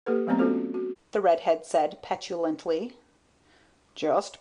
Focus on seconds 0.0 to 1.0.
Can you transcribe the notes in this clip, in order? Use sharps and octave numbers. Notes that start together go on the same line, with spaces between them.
A#3 G4 A4 B4
F#3 A3 B3 C4 D5 A#5
B3 C#4 F4 F#4 A4 C5
F#4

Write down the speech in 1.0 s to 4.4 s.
the redhead said petulantly. "Just